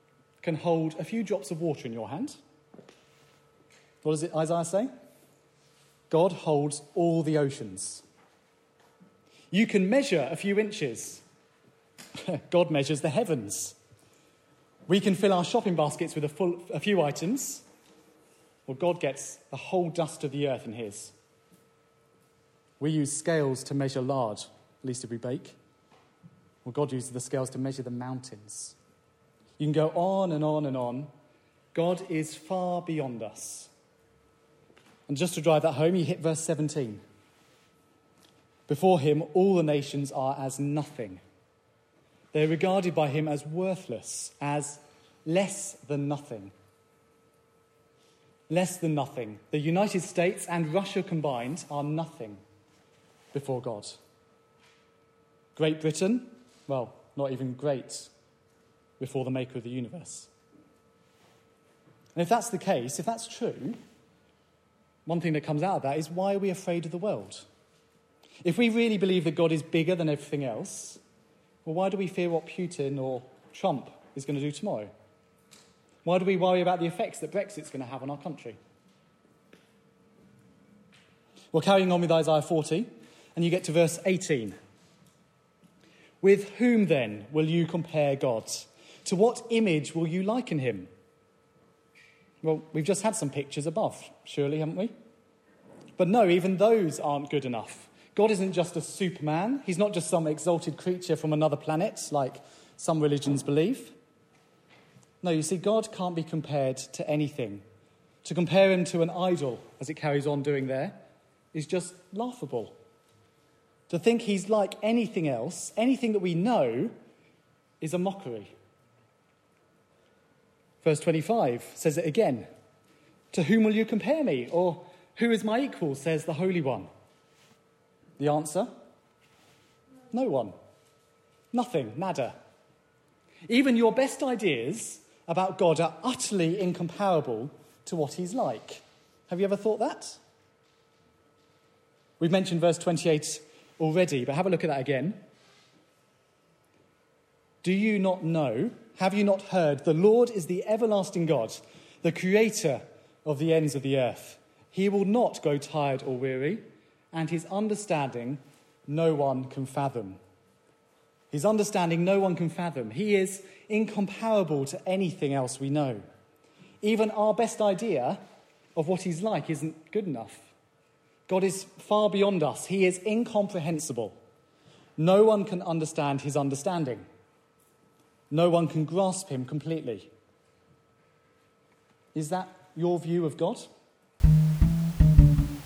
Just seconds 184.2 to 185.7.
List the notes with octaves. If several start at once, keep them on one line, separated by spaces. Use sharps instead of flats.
D#3
E3
D#3
D3
D3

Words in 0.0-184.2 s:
can hold a few drops of water in your hand. What does it, Isaiah say? God holds all the oceans. You can measure a few inches. God measures the heavens. We can fill our shopping baskets with a, full, a few items. Well, God gets the whole dust of the earth in His. We use scales to measure lard, at least if we bake. Well, God uses the scales to measure the mountains. You can go on and on and on. God is far beyond us. And just to drive that home, you hit verse 17. Before him, all the nations are as nothing. They're regarded by him as worthless, as less than nothing. Less than nothing. The United States and Russia combined are nothing before God. Great Britain, well, not even great before the maker of the universe. And if that's the case, if that's true, one thing that comes out of that is why are we afraid of the world? If we really believe that God is bigger than everything else, well, why do we fear what Putin or Trump is going to do tomorrow? Why do we worry about the effects that Brexit's going to have on our country? Well, carrying on with Isaiah 40, and you get to verse 18. With whom then will you compare God? To what image will you liken him? Well, we've just had some pictures above, surely, haven't we? But no, even those aren't good enough. God isn't just a superman, he's not just some exalted creature from another planet, like some religions believe. No, you see, God can't be compared to anything. To compare him to an idol, as it carries on doing there, is just laughable. To think he's like anything else, anything that we know, is a mockery. Verse 25 says it again To whom will you compare me? Or who is my equal, says the Holy One? The answer no one. Nothing, nada. Even your best ideas about God are utterly incomparable to what He's like. Have you ever thought that? We've mentioned verse 28 already, but have a look at that again. Do you not know? Have you not heard? The Lord is the everlasting God, the creator of the ends of the earth. He will not grow tired or weary, and his understanding no one can fathom. His understanding no one can fathom. He is incomparable to anything else we know. Even our best idea of what he's like isn't good enough. God is far beyond us. He is incomprehensible. No one can understand his understanding. No one can grasp him completely. Is that your view of God?